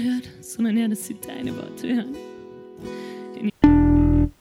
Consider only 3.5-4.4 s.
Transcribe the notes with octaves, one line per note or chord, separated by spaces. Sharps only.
E1 D4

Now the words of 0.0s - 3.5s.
hört, sondern Herr, dass sie deine Worte hören. In